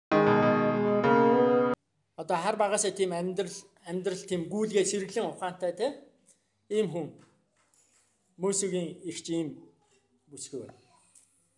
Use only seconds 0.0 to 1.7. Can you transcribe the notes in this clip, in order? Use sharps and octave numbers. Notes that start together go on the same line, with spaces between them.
D#3 G#3
B2
B2 G#3
G#3
C#3 A#3
B3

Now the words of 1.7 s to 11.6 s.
одоо хар багасаа тийм амьдрал амьдрал тийм гүйлгээ сэргэлэн ухаантай тийм ийм хүн Мөсөгийн их тийм бүсгүй байна.